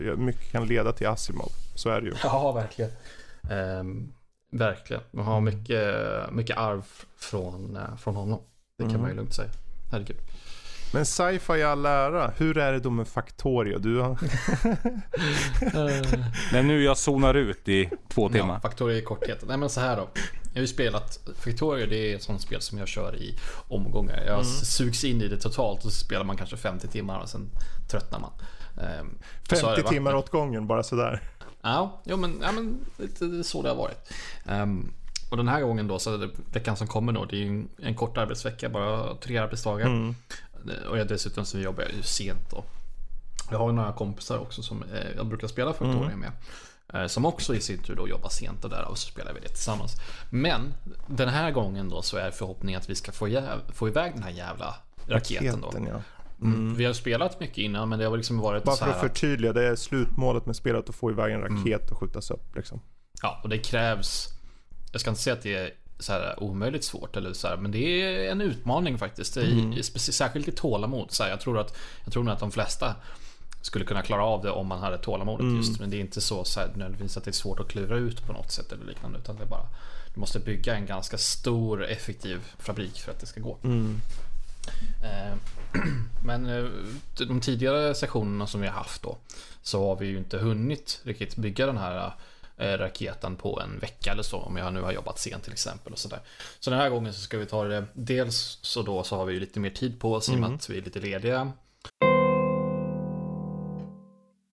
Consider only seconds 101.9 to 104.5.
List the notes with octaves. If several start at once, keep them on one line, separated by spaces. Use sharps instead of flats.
D#1 B3 C5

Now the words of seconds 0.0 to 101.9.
det, mycket kan leda till Asimov. Så är det ju. Ja, verkligen. Ehm, verkligen. Man har mycket, mycket arv från, eh, från honom. Det kan Mm. man ju lugnt säga. Herregud. Men sci-fi i all ära, hur är det då med Factorio? Du har... Det är nu jag zonar ut i två Ja, timmar. Factorio i korthet. Nej men så här då. Jag har ju spelat Factorio, det är ett sånt spel som jag kör i omgångar. Jag Mm. sugs in i det totalt och så spelar man kanske 50 timmar och sen tröttnar man. Ehm, så har det 50 varit. timmar åt gången, bara sådär. Ja, jo, men, ja, men det, är så det har varit. Ehm, och den här gången då, så det, veckan som kommer då, det är ju en, en kort arbetsvecka, bara tre arbetsdagar. Mm. Och jag dessutom så jobbar jag ju sent då. Jag har några kompisar också som eh, jag brukar spela Factorio med. Eh, som också i sin tur då jobbar sent och därav så spelar vi det tillsammans. Men den här gången då så är förhoppningen att vi ska få, jäv, få iväg den här jävla raketen då. Raketen, ja. Mm. Vi har spelat mycket innan men det har liksom varit Bara så för att förtydliga, det är slutmålet med spelet att få iväg en raket och skjutas upp. Liksom. Ja, och det krävs Jag ska inte säga att det är så här omöjligt svårt eller så här, men det är en utmaning faktiskt. I, i, särskilt i tålamod. Så här, jag, tror att, jag tror nog att de flesta skulle kunna klara av det om man hade tålamodet just. Men det är inte så, så här, nödvändigtvis att det är svårt att klura ut på något sätt eller liknande. Utan det är bara Du måste bygga en ganska stor effektiv fabrik för att det ska gå. Eh, Men eh, de tidigare sessionerna som vi har haft då så har vi ju inte hunnit riktigt bygga den här raketen på en vecka eller så om jag nu har jobbat sent till exempel och sådär. Så den här gången så ska vi ta det dels så då så har vi ju lite mer tid på oss i och med att vi är lite lediga.